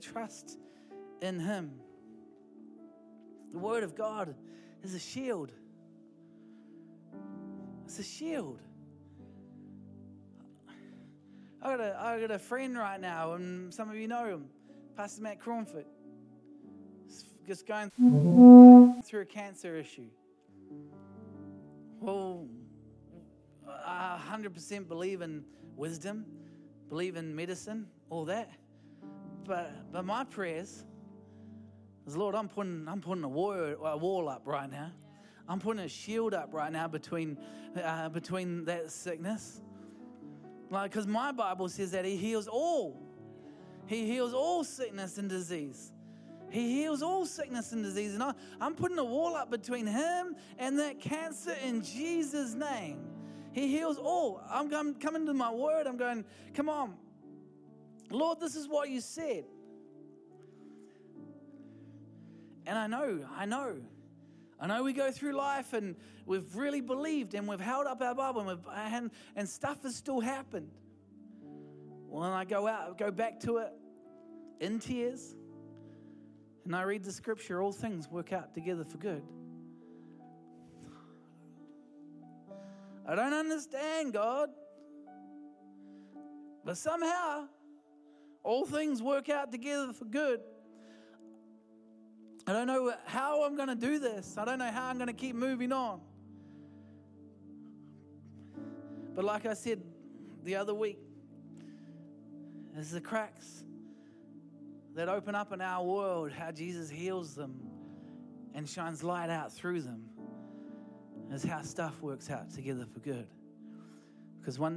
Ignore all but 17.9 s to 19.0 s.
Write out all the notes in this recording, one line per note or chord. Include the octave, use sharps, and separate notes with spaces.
B3
D3
F3
B3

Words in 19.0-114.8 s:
through a cancer issue. Well, I 100% believe in wisdom, believe in medicine, all that. But, but my prayers is, Lord, I'm putting, I'm putting a, wall, a wall up right now. I'm putting a shield up right now between, uh, between that sickness. Like, because my Bible says that He heals all. He heals all sickness and disease. He heals all sickness and disease. And I, I'm putting a wall up between Him and that cancer in Jesus' name. He heals all. I'm, I'm coming to my word. I'm going, come on, Lord, this is what you said. And I know, I know. I know we go through life and we've really believed and we've held up our Bible and, and, and stuff has still happened. Well, and I go out, go back to it in tears, and I read the scripture, all things work out together for good. I don't understand, God. But somehow, all things work out together for good. I don't know how I'm going to do this. I don't know how I'm going to keep moving on. But like I said the other week, there's the cracks that open up in our world, how Jesus heals them and shines light out through them, is how stuff works out together for good. Because one